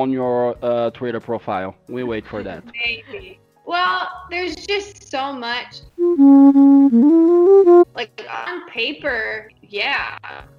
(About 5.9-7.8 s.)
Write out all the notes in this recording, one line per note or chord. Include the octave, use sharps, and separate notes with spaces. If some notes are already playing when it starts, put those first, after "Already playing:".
F4
C#4
C#4
A#3
D4
E4
F4
G4
F4